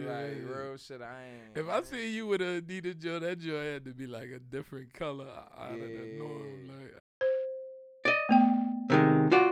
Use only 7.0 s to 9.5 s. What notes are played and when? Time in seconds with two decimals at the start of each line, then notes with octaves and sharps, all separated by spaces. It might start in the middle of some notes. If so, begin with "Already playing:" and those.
7.21 C5
8.05 D5 D#5
8.29 A3 B3 G5
8.90 C3 D#3 G#3
9.32 F4 F#4 D5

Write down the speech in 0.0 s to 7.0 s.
Like real shit. I ain't. If I see you with a Adidas Joe, that Joe had to be like a different color out of the Yeah. norm. Like